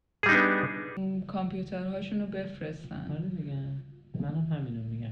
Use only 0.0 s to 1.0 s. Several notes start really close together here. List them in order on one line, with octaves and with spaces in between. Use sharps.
G#4 G3 D#4 D4 B3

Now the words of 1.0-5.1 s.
کامپیوترهاشون رو بفرستن. آره دیگه. منم همینو میگم.